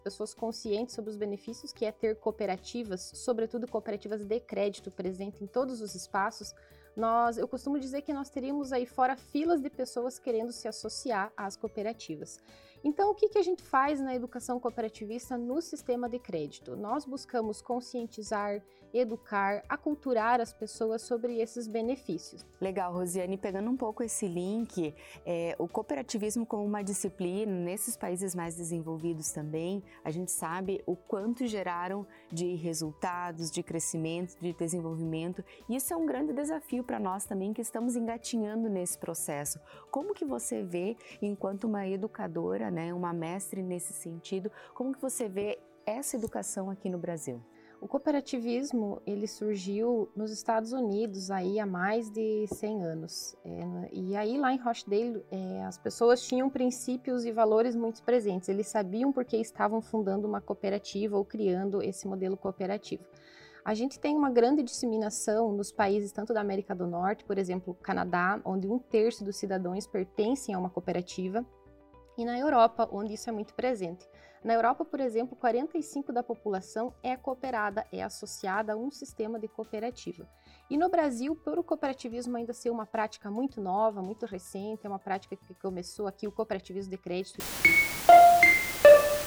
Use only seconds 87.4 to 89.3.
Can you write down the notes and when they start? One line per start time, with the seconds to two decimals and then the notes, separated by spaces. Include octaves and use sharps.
87.65 C#7
88.09 F5
88.43 C7
88.85 D5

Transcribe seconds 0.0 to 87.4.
pessoas conscientes sobre os benefícios que é ter cooperativas, sobretudo cooperativas de crédito presente em todos os espaços, nós, eu costumo dizer que nós teríamos aí fora filas de pessoas querendo se associar às cooperativas. Então, o que, que a gente faz na educação cooperativista no sistema de crédito? Nós buscamos conscientizar, educar, aculturar as pessoas sobre esses benefícios. Legal, Rosiane, pegando um pouco esse link, é, o cooperativismo como uma disciplina, nesses países mais desenvolvidos também, a gente sabe o quanto geraram de resultados, de crescimento, de desenvolvimento, isso é um grande desafio para nós também que estamos engatinhando nesse processo. Como que você vê, enquanto uma educadora, né, uma mestre nesse sentido, como que você vê essa educação aqui no Brasil? O cooperativismo ele surgiu nos Estados Unidos aí há mais de 100 anos. É, e aí lá em Rochdale é, as pessoas tinham princípios e valores muito presentes. Eles sabiam porque estavam fundando uma cooperativa ou criando esse modelo cooperativo. A gente tem uma grande disseminação nos países tanto da América do Norte, por exemplo, Canadá, onde um terço dos cidadãos pertencem a uma cooperativa, e na Europa, onde isso é muito presente. Na Europa, por exemplo, 45% da população é cooperada, é associada a um sistema de cooperativa. E no Brasil, por o cooperativismo ainda ser uma prática muito nova, muito recente, é uma prática que começou aqui o cooperativismo de crédito